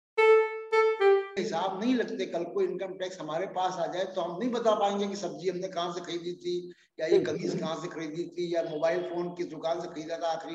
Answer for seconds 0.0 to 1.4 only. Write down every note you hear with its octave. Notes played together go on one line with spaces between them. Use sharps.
A4
A4
G4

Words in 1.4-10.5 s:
हिसाब नहीं लगते। कल को इनकम टैक्स हमारे पास आ जाए तो हम नहीं बता पाएँगे कि सब्ज़ी हमने कहाँ से खरीदी थी या ये कमीज कहाँ से खरीदी थी या मोबाइल फ़ोन किस दुकान से खरीदा था आखिरी